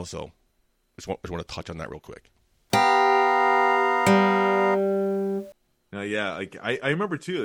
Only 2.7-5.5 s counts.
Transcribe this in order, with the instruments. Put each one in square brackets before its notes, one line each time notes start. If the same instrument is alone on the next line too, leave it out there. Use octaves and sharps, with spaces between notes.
[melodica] B3 F5 A#5 [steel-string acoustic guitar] G4
[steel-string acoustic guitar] G3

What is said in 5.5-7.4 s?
No, yeah, like I, I remember too.